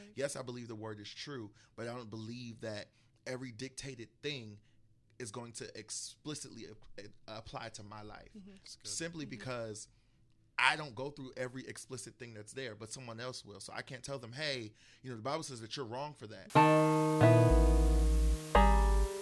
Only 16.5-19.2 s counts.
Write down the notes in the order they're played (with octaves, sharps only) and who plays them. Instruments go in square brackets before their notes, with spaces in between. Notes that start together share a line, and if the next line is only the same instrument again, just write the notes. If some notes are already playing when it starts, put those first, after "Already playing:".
[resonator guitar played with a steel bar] D#3 A5
[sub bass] A#2 [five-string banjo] B3 E4
[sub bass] A1
[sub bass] G#1 [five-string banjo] G3 G#4 A#5